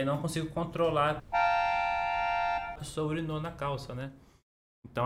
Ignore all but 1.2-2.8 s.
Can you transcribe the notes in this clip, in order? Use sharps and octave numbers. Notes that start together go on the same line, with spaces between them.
F5 G5 A5 A#5